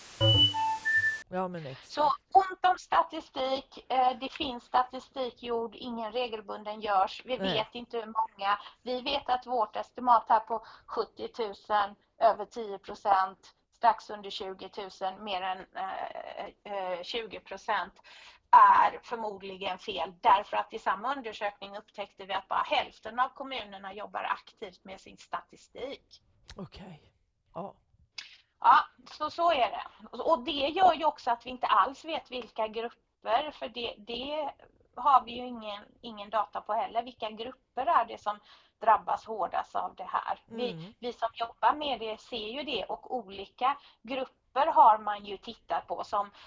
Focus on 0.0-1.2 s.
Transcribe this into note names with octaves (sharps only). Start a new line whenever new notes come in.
A2 F#7
G2
A5
A6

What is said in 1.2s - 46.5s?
Ja, men Så ont om statistik, eh, det finns statistik gjord, ingen regelbunden görs, vi Nej. vet inte hur många. Vi vet att vårt estimat här på 70 000, över 10 procent, strax under 20 000, mer än eh, 20 eh, procent är förmodligen fel därför att i samma undersökning upptäckte vi att bara hälften av kommunerna jobbar aktivt med sin statistik. Okej. Okay. Ja. Ja, så, så är det. Och det gör ju också att vi inte alls vet vilka grupper, för det, det har vi ju ingen, ingen data på heller. Vilka grupper är det som drabbas hårdast av det här? Mm. Vi, vi som jobbar med det ser ju det och olika grupper har man ju tittat på som